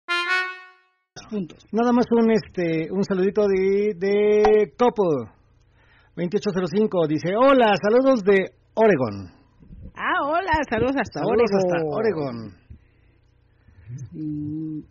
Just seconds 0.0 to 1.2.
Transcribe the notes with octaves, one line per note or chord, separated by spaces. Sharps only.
F4
F#4